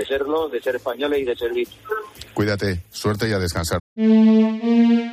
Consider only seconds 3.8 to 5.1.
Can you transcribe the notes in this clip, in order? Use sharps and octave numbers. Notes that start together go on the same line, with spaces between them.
A3
A#3